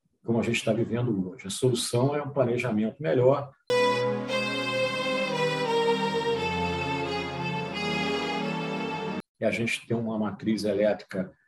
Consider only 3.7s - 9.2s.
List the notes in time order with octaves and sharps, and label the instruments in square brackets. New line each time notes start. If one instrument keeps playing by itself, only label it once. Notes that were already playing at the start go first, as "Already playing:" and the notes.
Already playing: [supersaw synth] B2 G#3 C#4 [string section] B4
[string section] C5
[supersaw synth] D#3 G3 C4
[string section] B4
A#4
[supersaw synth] F2 C#3 F3
[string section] A4
G#4
[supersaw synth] E3 G3 A#3 C#4 [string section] A4
[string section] G#4
A4
[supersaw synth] G2 D#3 F#3 A#3 D#4